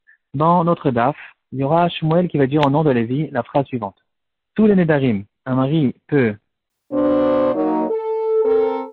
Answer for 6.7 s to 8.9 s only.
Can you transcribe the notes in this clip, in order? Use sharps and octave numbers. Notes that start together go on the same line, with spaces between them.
B2 D4 C5
F#3 A#3 D#4
A4
C4 A4 A#4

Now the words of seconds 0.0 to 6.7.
Dans notre DAF, il y aura Shmuel qui va dire au nom de Lévi la phrase suivante. Tous les Nedarim, un mari peut